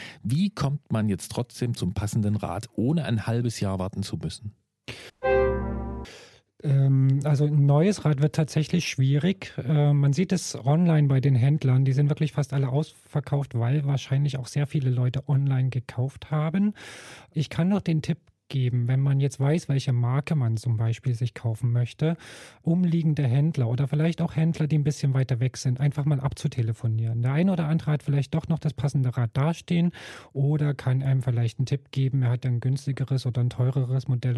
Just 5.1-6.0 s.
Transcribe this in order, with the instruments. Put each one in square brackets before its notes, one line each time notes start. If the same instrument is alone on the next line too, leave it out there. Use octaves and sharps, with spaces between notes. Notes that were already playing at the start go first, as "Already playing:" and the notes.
[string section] C2 A#2 G3 G4 C5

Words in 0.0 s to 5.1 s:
Wie kommt man jetzt trotzdem zum passenden Rad, ohne ein halbes Jahr warten zu müssen?